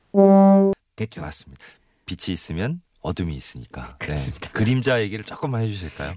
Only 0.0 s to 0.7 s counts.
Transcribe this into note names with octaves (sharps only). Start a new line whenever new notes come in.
G3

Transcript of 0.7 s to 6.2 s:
됐죠. 맞습니다. 빛이 있으면 어둠이 있으니까. 네. 그렇습니다. 그림자 얘기를 조금만 해주실까요?